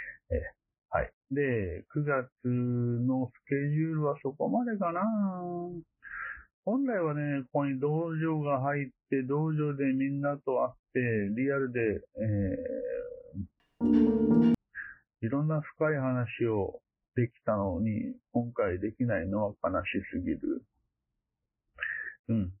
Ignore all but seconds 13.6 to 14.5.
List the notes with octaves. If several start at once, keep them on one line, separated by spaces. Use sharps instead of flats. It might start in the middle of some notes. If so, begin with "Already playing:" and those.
D2 D3 A#3
A3
A#3
E3 A#3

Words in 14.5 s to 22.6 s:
いろんな深い話をできたのに、今回できないのは悲しすぎる。うん。